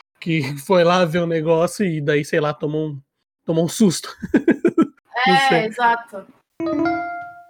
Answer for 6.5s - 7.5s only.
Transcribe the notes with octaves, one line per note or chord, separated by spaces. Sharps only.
E4
D#5
D4
E4
F5